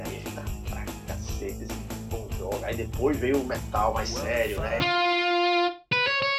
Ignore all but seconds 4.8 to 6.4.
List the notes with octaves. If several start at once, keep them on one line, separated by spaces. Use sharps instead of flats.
F4
B4
C#5
C#5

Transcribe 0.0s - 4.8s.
E aí a gente tá cacete esse Bon Jovi. Aí depois veio o metal mais sério, né?